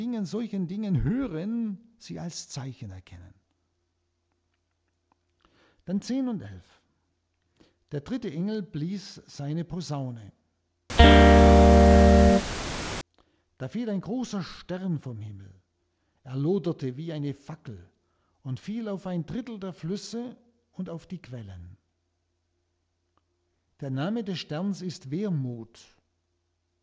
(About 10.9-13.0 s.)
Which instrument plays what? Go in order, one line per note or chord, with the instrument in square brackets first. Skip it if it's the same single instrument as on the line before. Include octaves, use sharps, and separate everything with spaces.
[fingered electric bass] D2 D4 [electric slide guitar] G3 A#3